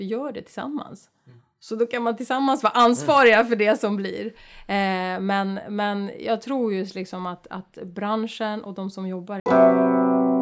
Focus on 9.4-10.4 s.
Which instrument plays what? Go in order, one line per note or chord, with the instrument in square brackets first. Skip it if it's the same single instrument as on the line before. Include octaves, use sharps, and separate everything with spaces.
[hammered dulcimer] C3 F#3 B4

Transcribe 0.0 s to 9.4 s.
vi gör det tillsammans. Mm. Så då kan man tillsammans vara ansvariga mm. för det som blir. Eh, men, men jag tror ju liksom att, att branschen och de som jobbar